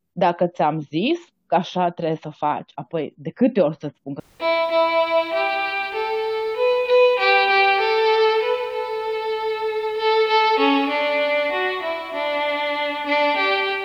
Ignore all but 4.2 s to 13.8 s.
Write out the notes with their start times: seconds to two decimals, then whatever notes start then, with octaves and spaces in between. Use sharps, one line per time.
4.40 E4
4.70 E4
5.33 G4
5.94 A4
6.56 B4
6.87 B4
7.18 G4
7.50 G4
7.79 A4
8.42 B4
8.73 A4
9.96 A4
10.28 A4
10.58 C#4
10.88 D4
11.51 F#4
11.82 E4
12.13 D4
13.06 D4
13.36 G4